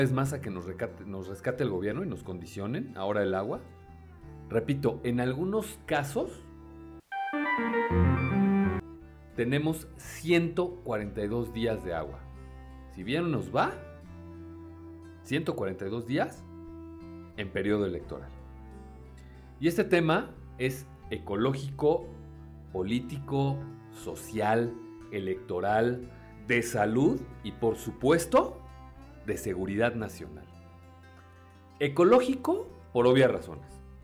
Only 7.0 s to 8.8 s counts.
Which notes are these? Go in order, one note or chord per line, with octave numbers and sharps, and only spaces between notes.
G5
D4
B5
A#3
A#4
F2
C3
D6
G3
G3
F#2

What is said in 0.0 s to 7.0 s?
vez más a que nos, rescate el gobierno y nos condicionen ahora el agua. Repito, en algunos casos